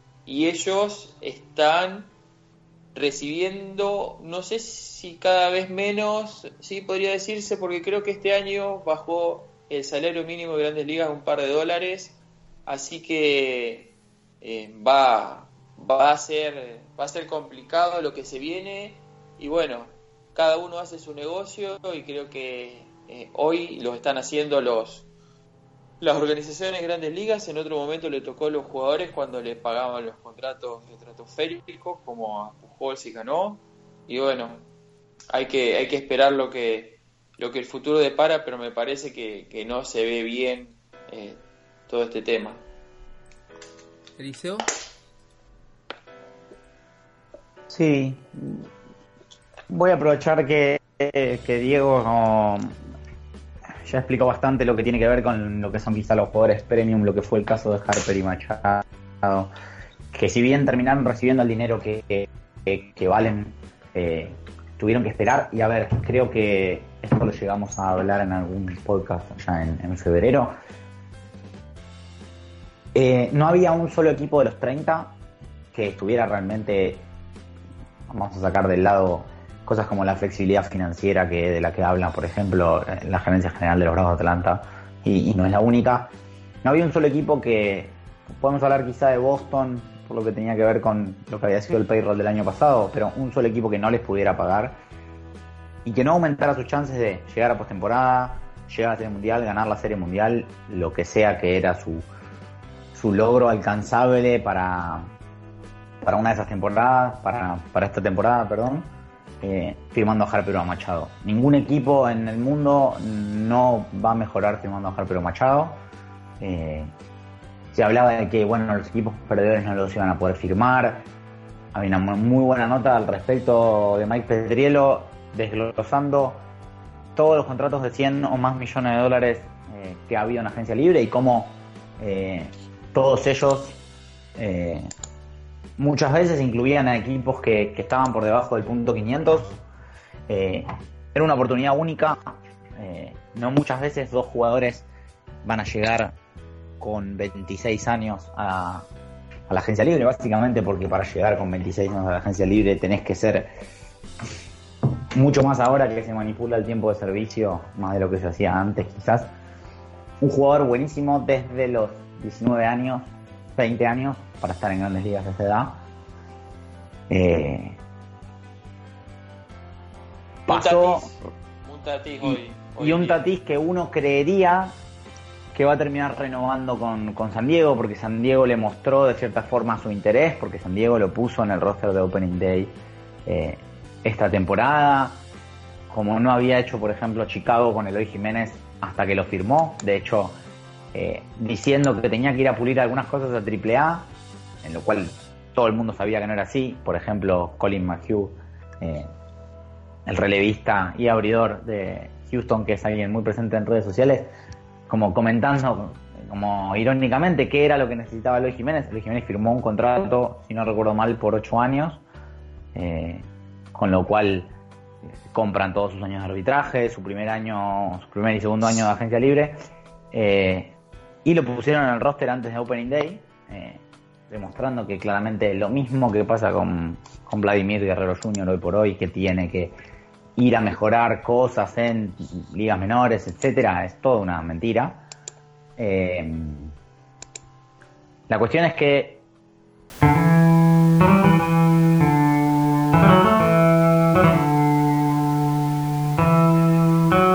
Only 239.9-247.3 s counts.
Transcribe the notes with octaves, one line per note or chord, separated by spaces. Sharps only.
D3
E3
F#3
G3
E3
E3
D3
E3
G3
F#3
A3
E3
F#3
E3
D3
E3
F#3